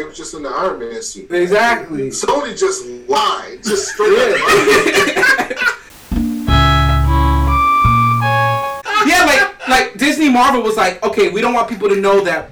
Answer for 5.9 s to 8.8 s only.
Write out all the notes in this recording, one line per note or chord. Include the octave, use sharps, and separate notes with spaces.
A#3 D4
C#2 A2 E5 G#5
C#4 E4
D6
A#2
C#5 G#5